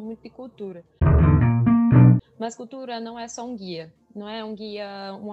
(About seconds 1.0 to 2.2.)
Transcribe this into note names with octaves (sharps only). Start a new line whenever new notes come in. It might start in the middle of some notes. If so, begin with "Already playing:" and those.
D1 G#1
E2 G#2 B2 D3
A#2
A#3
B2 F#3 D4